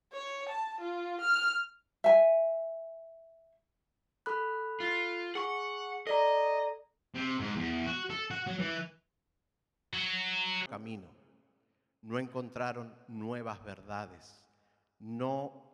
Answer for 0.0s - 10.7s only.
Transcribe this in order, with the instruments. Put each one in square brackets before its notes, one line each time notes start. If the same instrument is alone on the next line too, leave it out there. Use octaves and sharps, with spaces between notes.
[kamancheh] C#5
A5
F4
F6
[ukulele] E5 G#5
[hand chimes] A4 B5 F#6
[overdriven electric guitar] F4
[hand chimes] G#4 C#6 [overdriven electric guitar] F#5
[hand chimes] A4 D5 A#5 [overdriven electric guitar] D#5
[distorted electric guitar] C3
G#2
E2
F#4
A4
F#4
F#3
E3
F#3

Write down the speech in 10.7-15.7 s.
camino, no encontraron nuevas verdades, no